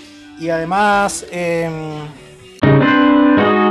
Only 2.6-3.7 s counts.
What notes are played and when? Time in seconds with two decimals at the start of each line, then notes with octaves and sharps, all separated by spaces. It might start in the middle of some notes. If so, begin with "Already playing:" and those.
2.63 C#3 G3 D#4
2.80 C4 D4 B4 C5
3.37 G#3 D#4 F#4 G#4 D#5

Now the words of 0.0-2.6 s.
Y además, em,